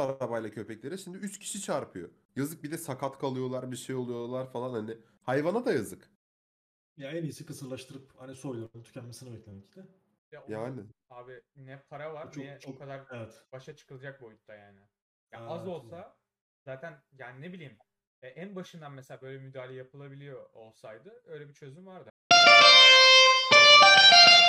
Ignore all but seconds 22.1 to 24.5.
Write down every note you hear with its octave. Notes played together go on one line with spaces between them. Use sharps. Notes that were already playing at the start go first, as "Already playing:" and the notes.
F5
D5
C5
D5
G5
G5
F5
F5